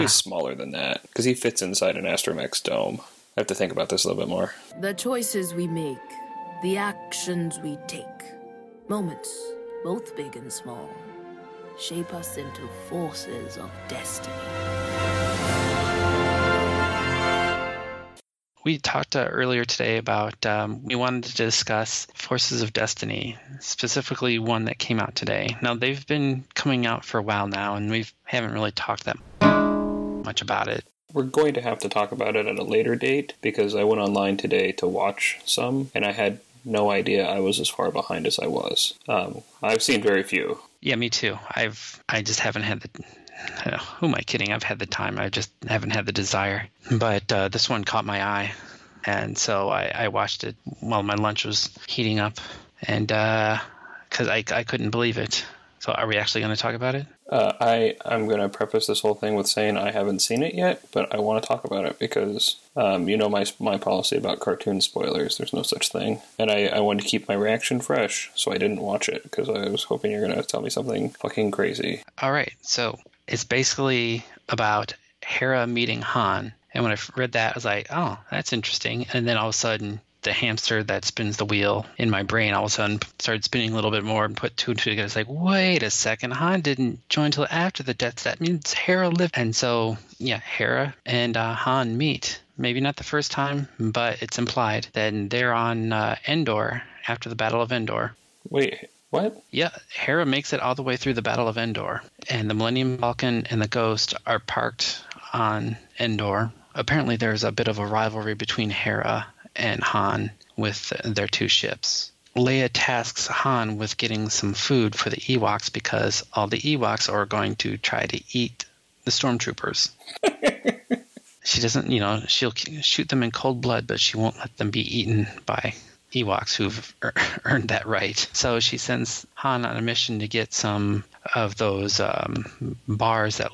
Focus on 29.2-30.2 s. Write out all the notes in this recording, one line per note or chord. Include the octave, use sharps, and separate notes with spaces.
G#3 D4 E4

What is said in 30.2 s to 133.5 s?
much about it. We're going to have to talk about it at a later date because I went online today to watch some, and I had no idea I was as far behind as I was. Um, I've seen very few. Yeah, me too. I've I just haven't had the. uh, Who am I kidding? I've had the time. I just haven't had the desire. But uh, this one caught my eye, and so I, I watched it while my lunch was heating up, and because I I couldn't believe it. So are we actually going to talk about it? Uh, I I'm going to preface this whole thing with saying I haven't seen it yet, but I want to talk about it because um, you know my my policy about cartoon spoilers. There's no such thing, and I I wanted to keep my reaction fresh, so I didn't watch it because I was hoping you're going to tell me something fucking crazy. All right. So it's basically about Hera meeting Han. And when I read that, I was like, oh, that's interesting. And then all of a sudden, the hamster that spins the wheel in my brain all of a sudden started spinning a little bit more and put two and two together. It's like, wait a second, Han didn't join until after the deaths. That means Hera lived. And so, yeah, Hera and uh, Han meet. Maybe not the first time, but it's implied. Then they're on uh, Endor after the Battle of Endor. Wait, what? Yeah, Hera makes it all the way through the Battle of Endor, and the Millennium Falcon and the Ghost are parked on Endor. Apparently, there's a bit of a rivalry between Hera and Han with their two ships. Leia tasks Han with getting some food for the Ewoks because all the Ewoks are going to try to eat the stormtroopers. she doesn't, you know, she'll shoot them in cold blood, but she won't let them be eaten by Ewoks who've earned that right. So she sends Han on a mission to get some of those um, bars that